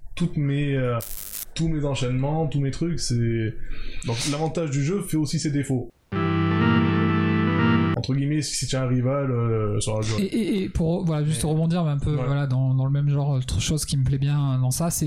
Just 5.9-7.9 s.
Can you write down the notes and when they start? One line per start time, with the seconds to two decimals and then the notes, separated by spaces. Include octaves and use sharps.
6.12 G2 E3
6.51 A3
6.61 A#2 A#3
6.85 A3
7.09 A3
7.47 B3
7.58 A#2 A#3